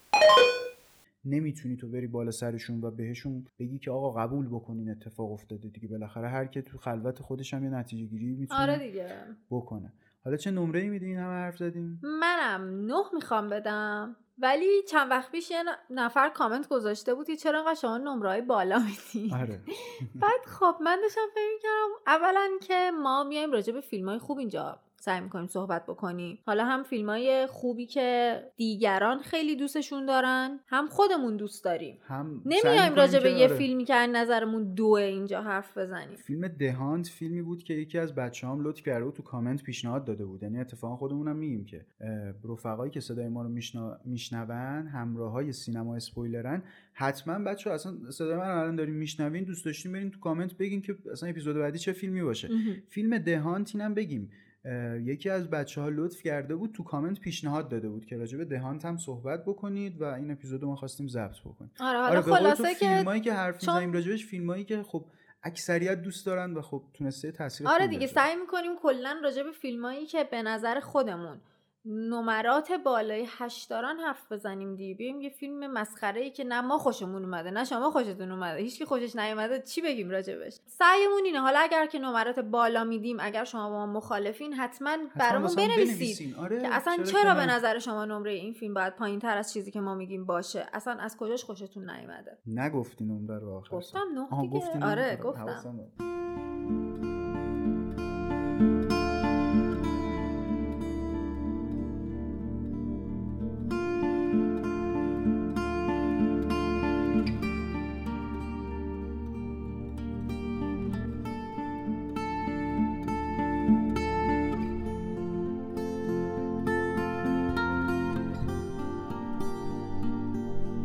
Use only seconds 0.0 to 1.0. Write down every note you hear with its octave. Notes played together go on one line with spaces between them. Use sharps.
G#5
D#5
C6
B4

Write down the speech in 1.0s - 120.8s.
نمی‌تونی تو بری بالا سرشون و بهشون بگی که آقا قبول بکنین اتفاق افتاده دیگه. بالاخره هر کی تو خلوت خودش هم یه نتیجه گیری می‌تونه آره دیگه. بکنه. حالا چه نمره ای میدین همه حرف زدیم؟ منم نه می‌خوام بدم. ولی چند وقت پیش یه نفر کامنت گذاشته بود که چرا انقدر شما نمرهای بالا میدین؟ آره. بعد خب من داشتم فکر کردم اولا که ما میایم راجع به فیلم های خوب اینجا سعی می‌کنیم صحبت بکنیم. حالا هم فیلم های خوبی که دیگران خیلی دوستشون دارن هم خودمون دوست داریم. هم نمیایم راجع به یه آره. فیلمی که نظرمون دوه اینجا حرف بزنیم. فیلم دهانت فیلمی بود که یکی از بچه هم لطف کرده تو کامنت پیشنهاد داده بود. یعنی اتفاقا خودمون هم میگیم که رفقایی که صدای ما رو میشنون همراه های سینما اسپویلرن. حتما بچه اصلا صدای من الان داریم میشنوین دوست داشتیم بریم تو کامنت بگین که اصلا اپیزود بعدی چه فیلمی باشه. فیلم دهانت اینم بگیم. یکی از بچه ها لطف کرده بود تو کامنت پیشنهاد داده بود که راجع به دهانت هم صحبت بکنید و این اپیزود ما خواستیم ضبط بکنیم. آره آره خلاصه که فیلمایی که حرف چون... می‌زنیم راجبش فیلمایی که خب اکثریت دوست دارن و خب تونسته تاثیر آره دیگه سعی می‌کنیم کلا راجع به فیلمایی که به نظر خودمون نمرات بالای هشت دارن حرف بزنیم دیگه. بیایم یه فیلم مسخره ای که نه ما خوشمون اومده نه شما خوشتون اومده. هیچکی خوشش نیومده. چی بگیم راجبش؟ سعیمون اینه. حالا اگر که نمرات بالا میدیم اگر شما با ما مخالفین حتما برامون بنویسید. آره که اصلا چرا, به نظر شما نمره این فیلم باید پایین تر از چیزی که ما میگیم باشه؟ اصلا از کجاش خوشتون نیومده؟ نگفتی نمره رو آخر گفتم نه آره گفتم.